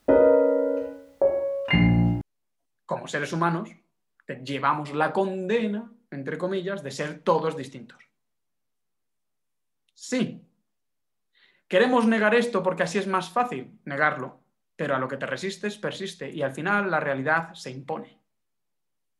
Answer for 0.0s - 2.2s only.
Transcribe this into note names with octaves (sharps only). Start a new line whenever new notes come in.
C#4 A#4 B4 D#5
C#5
A#1 C7 F7